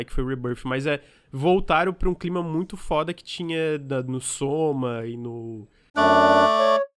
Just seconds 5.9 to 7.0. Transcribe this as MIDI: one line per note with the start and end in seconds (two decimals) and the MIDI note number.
5.97 6.45 42
5.97 6.76 57
5.97 6.45 62
5.97 6.76 74
5.97 6.45 90
6.59 6.82 73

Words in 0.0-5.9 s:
Que foi o Rebirth. Mas é. Voltaram pra um clima muito foda que tinha da- no Soma e no.